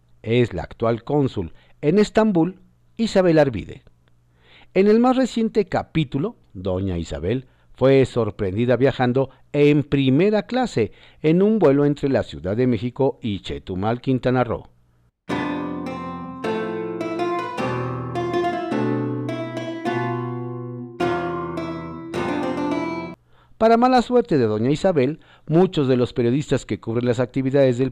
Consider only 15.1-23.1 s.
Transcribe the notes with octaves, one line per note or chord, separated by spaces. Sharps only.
F2 C3 G3 B3 D4
C4
A2 F3 A3
E4
F4
B4
E2 B2 G3 C4 G4
F4
F4
F4
E4
B2 A3 C4 D4
E4
E4
B2 B3 F4
E2 C3 E3 F4
E4
F2 C3 G3 B3 C4
D4
C4
D4
E4